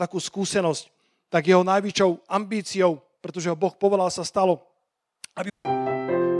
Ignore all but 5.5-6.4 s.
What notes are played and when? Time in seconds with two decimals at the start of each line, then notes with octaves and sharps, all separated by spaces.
5.65 C3 G5
5.86 C3 E5
6.08 F3 C5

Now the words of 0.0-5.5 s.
takú skúsenosť, tak jeho najväčšou ambíciou, pretože ho Boh povolal, sa stalo, aby